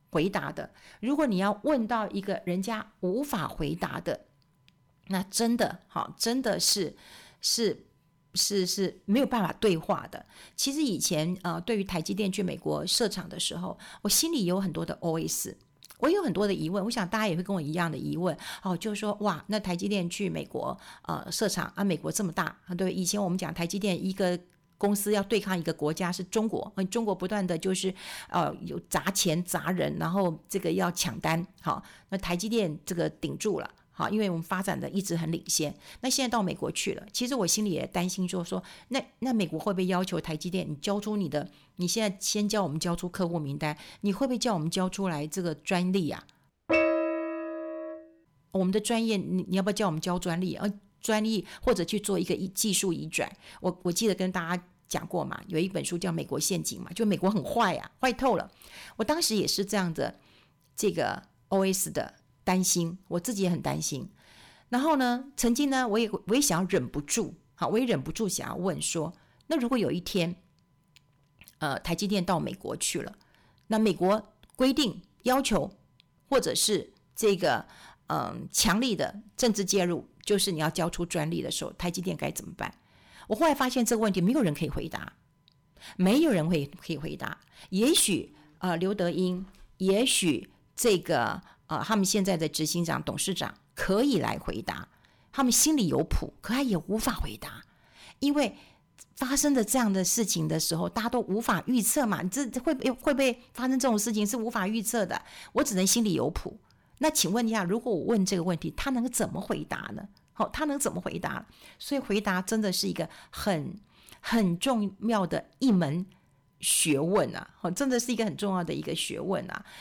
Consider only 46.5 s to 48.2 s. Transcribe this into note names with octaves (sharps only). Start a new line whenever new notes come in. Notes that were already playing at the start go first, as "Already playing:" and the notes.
E4 C#5 D#5 C#7 E7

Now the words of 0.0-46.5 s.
回答的。如果你要问到一个人家无法回答的，那真的好，真的是是是是没有办法对话的。其实以前呃，对于台积电去美国设厂的时候，我心里有很多的 OS。我有很多的疑问，我想大家也会跟我一样的疑问哦，就是说哇，那台积电去美国呃设厂啊，美国这么大啊，对，以前我们讲台积电一个公司要对抗一个国家是中国，中国不断的就是呃有砸钱砸人，然后这个要抢单，好，那台积电这个顶住了。好，因为我们发展的一直很领先，那现在到美国去了，其实我心里也担心，就是说，那那美国会不会要求台积电，你交出你的，你现在先叫我们交出客户名单，你会不会叫我们交出来这个专利啊？